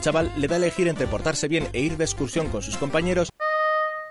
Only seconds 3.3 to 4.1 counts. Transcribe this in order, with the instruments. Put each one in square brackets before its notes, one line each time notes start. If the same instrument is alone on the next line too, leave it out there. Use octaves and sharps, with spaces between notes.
[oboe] D#5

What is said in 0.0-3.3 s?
chaval, le da a elegir entre portarse bien e ir de excursión con sus compañeros